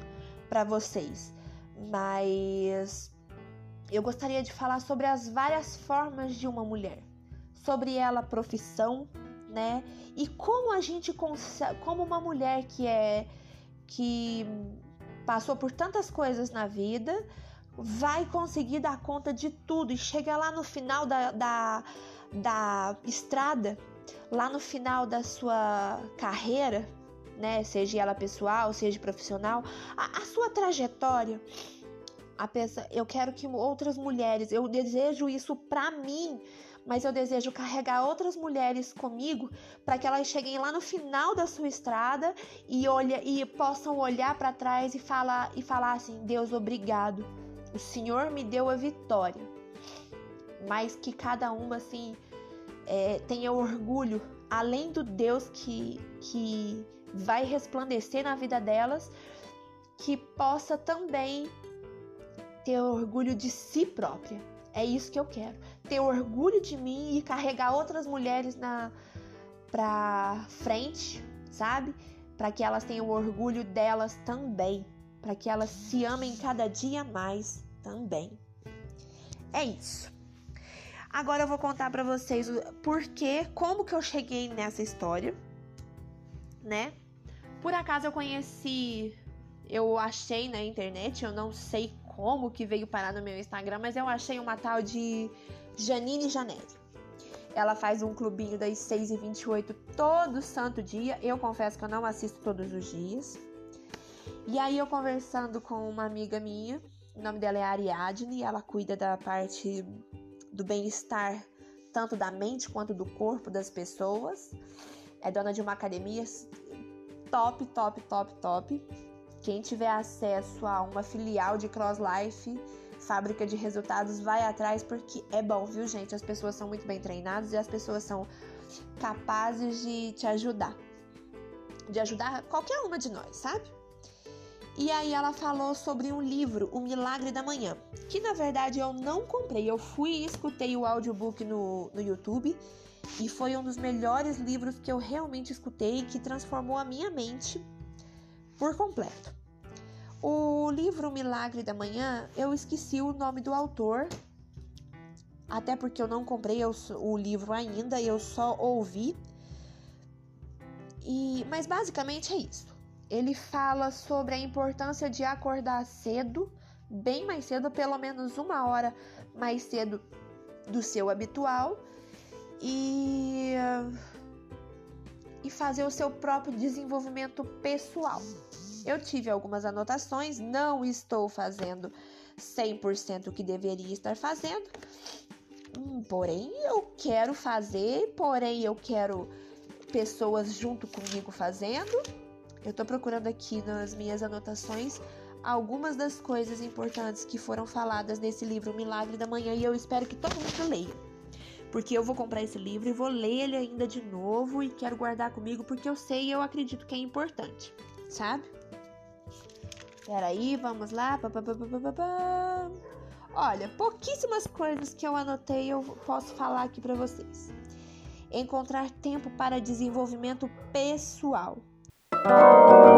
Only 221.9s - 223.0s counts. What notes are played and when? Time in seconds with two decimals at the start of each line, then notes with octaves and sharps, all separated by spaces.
222.12 E5
222.25 G3 B3
222.36 D#4 B4 C5 C#6
222.52 A#3
222.67 G3 A#3 B3 F#4
222.83 G2 D5 F5 G5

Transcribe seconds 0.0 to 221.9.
para vocês, mas eu gostaria de falar sobre as várias formas de uma mulher, sobre ela profissão, né? E como a gente consegue, como uma mulher que é que passou por tantas coisas na vida, vai conseguir dar conta de tudo e chega lá no final da, da, da estrada, lá no final da sua carreira, né? Seja ela pessoal, seja profissional, a, a sua trajetória a pessoa, eu quero que outras mulheres, eu desejo isso para mim, mas eu desejo carregar outras mulheres comigo para que elas cheguem lá no final da sua estrada e olha e possam olhar para trás e falar e falar assim: "Deus, obrigado. O Senhor me deu a vitória". Mas que cada uma assim é, tenha orgulho, além do Deus que que vai resplandecer na vida delas, que possa também ter orgulho de si própria. É isso que eu quero. Ter orgulho de mim e carregar outras mulheres na pra frente, sabe? Para que elas tenham orgulho delas também, para que elas se amem cada dia mais também. É isso. Agora eu vou contar para vocês o porquê, como que eu cheguei nessa história, né? Por acaso eu conheci, eu achei na internet, eu não sei como que veio parar no meu Instagram, mas eu achei uma tal de Janine Janelli. Ela faz um clubinho das 6h28 todo santo dia. Eu confesso que eu não assisto todos os dias. E aí eu conversando com uma amiga minha, o nome dela é Ariadne, ela cuida da parte do bem-estar, tanto da mente quanto do corpo das pessoas. É dona de uma academia top, top, top, top. Quem tiver acesso a uma filial de CrossLife, fábrica de resultados, vai atrás porque é bom, viu, gente? As pessoas são muito bem treinadas e as pessoas são capazes de te ajudar. De ajudar qualquer uma de nós, sabe? E aí ela falou sobre um livro, O Milagre da Manhã, que na verdade eu não comprei. Eu fui e escutei o audiobook no, no YouTube e foi um dos melhores livros que eu realmente escutei que transformou a minha mente por completo. O livro Milagre da Manhã, eu esqueci o nome do autor, até porque eu não comprei o livro ainda, eu só ouvi. E, mas basicamente é isso. Ele fala sobre a importância de acordar cedo, bem mais cedo, pelo menos uma hora mais cedo do seu habitual, e, e fazer o seu próprio desenvolvimento pessoal. Eu tive algumas anotações, não estou fazendo 100% o que deveria estar fazendo, hum, porém eu quero fazer, porém eu quero pessoas junto comigo fazendo. Eu estou procurando aqui nas minhas anotações algumas das coisas importantes que foram faladas nesse livro Milagre da Manhã e eu espero que todo mundo leia. Porque eu vou comprar esse livro e vou ler ele ainda de novo e quero guardar comigo porque eu sei e eu acredito que é importante, sabe? Peraí, vamos lá. Olha, pouquíssimas coisas que eu anotei eu posso falar aqui para vocês. Encontrar tempo para desenvolvimento pessoal.